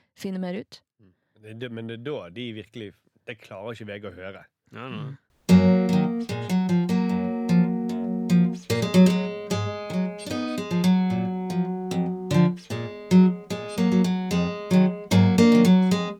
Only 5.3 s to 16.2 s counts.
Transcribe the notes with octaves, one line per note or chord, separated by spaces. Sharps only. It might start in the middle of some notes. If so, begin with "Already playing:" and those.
F#2 F#3 A#3
D#3 F#3
A#2 G#3
F#3
F3
F#3 A#3
F#2
F3
F#2
F3
A#2 A#3
G#3
F#3
F#3 G#3
G#2 G#3
D#3
F#3
D4
G#2 B3 D#4
G#3
F3
F#3
A#2
F3
F2
D3 F3
A#2 G#3
F#3
A#2 G#3
F#3 A#3
F#3
F#3
F2 G#3
D#3 F#3
G#2 F#3 A#3
A#3 D4
D#3 F#3
F#3
F2 G#3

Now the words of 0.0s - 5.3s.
finner mer ut. Det, men det er da de virkelig Det klarer ikke VG å høre. Ja, no.